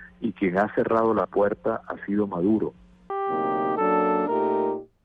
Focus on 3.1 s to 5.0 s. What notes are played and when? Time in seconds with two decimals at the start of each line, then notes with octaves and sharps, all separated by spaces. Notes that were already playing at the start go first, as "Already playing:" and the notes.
Already playing: G4
3.26 D2 C3 F#3 A#3 D#4
3.77 F#2 F#3 A#3 D4 A4
4.28 A#2 A3 D#4 G4 A#4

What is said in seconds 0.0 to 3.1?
y quien ha cerrado la puerta ha sido Maduro,